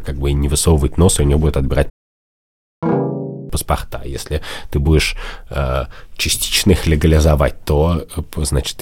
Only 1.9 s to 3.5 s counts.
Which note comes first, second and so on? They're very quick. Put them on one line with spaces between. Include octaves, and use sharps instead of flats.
E3 A#3 G3 C#3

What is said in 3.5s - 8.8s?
паспорта. Если ты будешь э, частично их легализовать, то, э, значит,